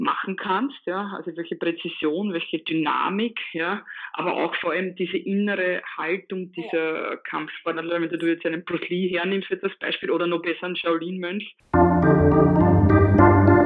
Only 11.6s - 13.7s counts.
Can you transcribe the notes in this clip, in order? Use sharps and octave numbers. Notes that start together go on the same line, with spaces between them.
F2 D4 F4
D3 D#4 G4
F2 D#4 G4
D#4
G2 D4 F4
G2 D#4 G4
G2 D4 F4
D4 F4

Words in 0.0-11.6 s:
machen kannst, ja, also welche Präzision, welche Dynamik, ja, aber auch vor allem diese innere Haltung dieser ja. Kampfsportler, wenn du jetzt einen Bruce Lee hernimmst als Beispiel oder noch besser einen Shaolin-Mönch,